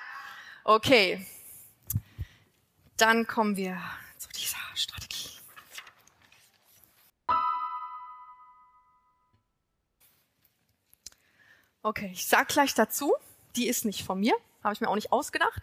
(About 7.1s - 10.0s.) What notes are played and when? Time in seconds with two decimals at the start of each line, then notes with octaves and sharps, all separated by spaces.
7.29 B5 D#6 E6